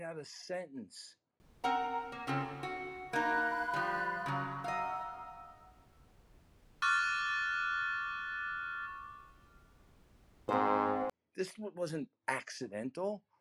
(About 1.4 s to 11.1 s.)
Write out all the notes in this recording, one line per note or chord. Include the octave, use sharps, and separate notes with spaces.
C4 A#4 F#5 A#5
A#3
C#3 C4 F4 A4 G#5
F#4
A#3 D#4 F5 B5 F#6
F3 G3
C#3 F#3
D#5 F5 F#5 A#5 E6
C#6 D6 F6 F#6 A6
G#2 C4 C5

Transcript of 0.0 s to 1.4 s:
out a sentence.